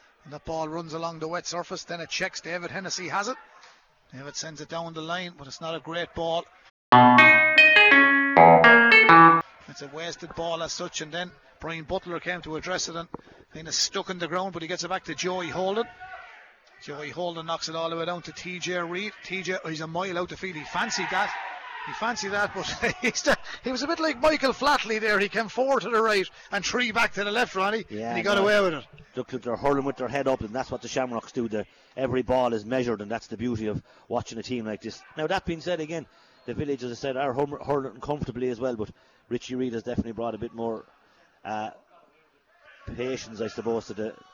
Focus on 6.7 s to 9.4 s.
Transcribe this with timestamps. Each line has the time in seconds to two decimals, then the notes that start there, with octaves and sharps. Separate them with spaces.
6.92 B2
7.18 D#4
7.58 D#5
7.76 G#4
7.91 C#4
8.37 E2
8.64 A#3
8.92 A4
9.09 E3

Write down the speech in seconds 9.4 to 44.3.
It's a wasted ball as such. And then Brian Butler came to address it and kind of stuck in the ground, but he gets it back to Joey Holden. Joey Holden knocks it all the way down to TJ Reid. TJ, he's a mile out the field. He fancied that. He fancied that, but he was a bit like Michael Flatley there. He came four to the right and three back to the left, Ronnie. Yeah, and he got no. away with it. Look, they're hurling with their head up, and that's what the Shamrocks do. The, every ball is measured, and that's the beauty of watching a team like this. Now, that being said, again, the village, as I said, are hurling comfortably as well, but Richie Reid has definitely brought a bit more uh, patience, I suppose, to the,